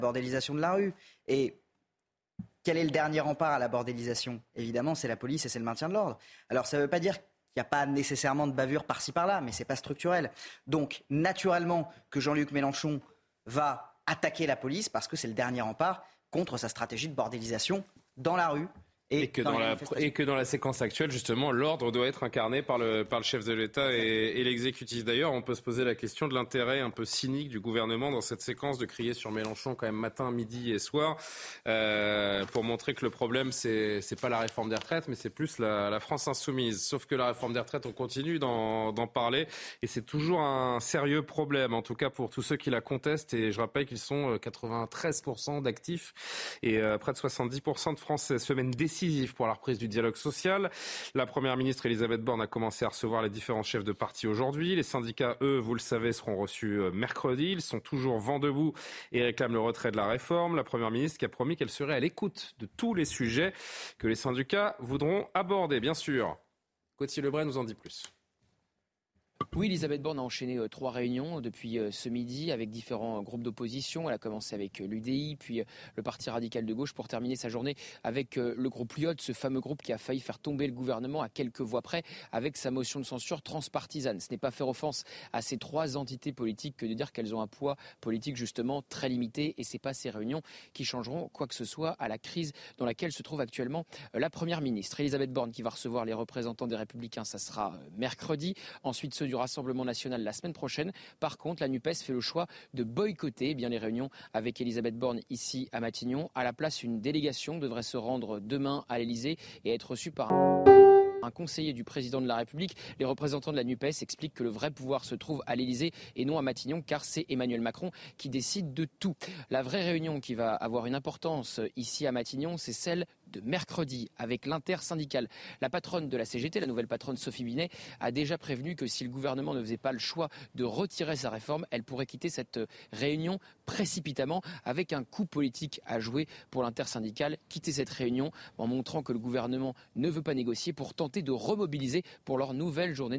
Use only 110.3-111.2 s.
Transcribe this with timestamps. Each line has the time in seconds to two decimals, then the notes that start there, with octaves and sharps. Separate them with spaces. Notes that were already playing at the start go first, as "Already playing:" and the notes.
Already playing: F#2 C#3 F#3
110.66 G4